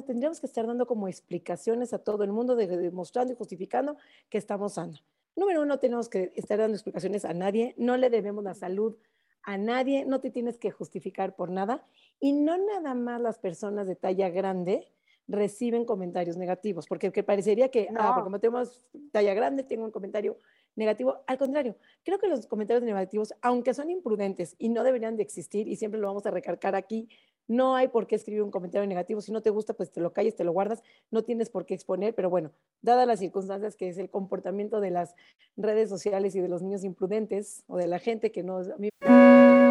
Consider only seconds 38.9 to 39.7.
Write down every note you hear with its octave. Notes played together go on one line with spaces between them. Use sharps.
B3 C#5